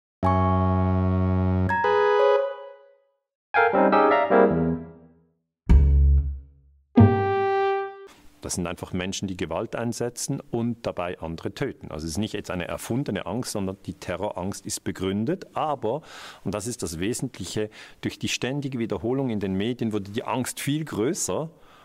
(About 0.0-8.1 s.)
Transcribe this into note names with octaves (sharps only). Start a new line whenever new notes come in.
F#2 E5 G#5 C#6
A#5 G#6
G#4 B4
C5 C#5
A4 A#4 F5 G5 G#5
G3 C4 C#4 D#4
C#4 D#4 G4 G#4 E6
D5 E5 F5 A#5
G3 A#3 C4 E4 G#4 A#4
E2
C#2
G#2 A#3 G4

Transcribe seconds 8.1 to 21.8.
Das sind einfach Menschen, die Gewalt einsetzen und dabei andere töten. Also es ist nicht jetzt eine erfundene Angst, sondern die Terrorangst ist begründet. Aber, und das ist das Wesentliche, durch die ständige Wiederholung in den Medien wurde die Angst viel größer